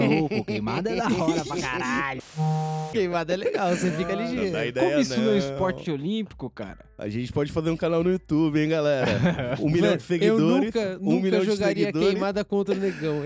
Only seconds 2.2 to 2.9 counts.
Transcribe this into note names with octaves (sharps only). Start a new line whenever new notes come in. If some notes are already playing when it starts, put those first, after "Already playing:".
D#3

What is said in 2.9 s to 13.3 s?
Queimada é legal, você fica Não ligeiro. dá ideia, Como isso não é não. esporte olímpico, cara? A gente pode fazer um canal no YouTube, hein, galera? Um milhão Mano, de seguidores. Eu nunca, um nunca milhão de jogaria seguidores. queimada contra o negão.